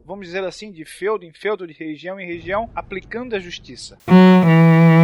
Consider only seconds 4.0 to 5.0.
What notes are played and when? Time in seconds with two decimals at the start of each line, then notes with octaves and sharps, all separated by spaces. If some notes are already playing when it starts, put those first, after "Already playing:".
4.09 F#3
4.48 E3